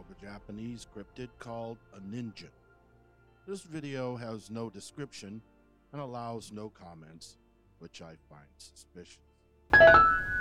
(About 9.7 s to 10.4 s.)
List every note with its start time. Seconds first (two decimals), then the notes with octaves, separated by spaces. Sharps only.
9.73 G#6
9.80 E5
9.87 F#6
9.94 E6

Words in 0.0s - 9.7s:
of a Japanese cryptid called a ninja. This video has no description and allows no comments, which I find suspicious.